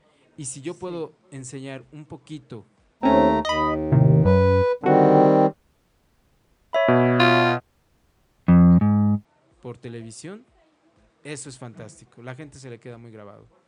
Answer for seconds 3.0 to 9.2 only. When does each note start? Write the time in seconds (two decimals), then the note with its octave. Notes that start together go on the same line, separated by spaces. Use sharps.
3.03 D#2 A3 C4 C#4 A#5
3.45 D#2 D#5 B5
3.92 A2 C3 D#3
4.25 F#2 B4
4.84 D3 D#3 G3 C4 F#4
6.73 C#5 E5 B5
6.88 B2
7.19 F4
8.48 F2
8.81 G#2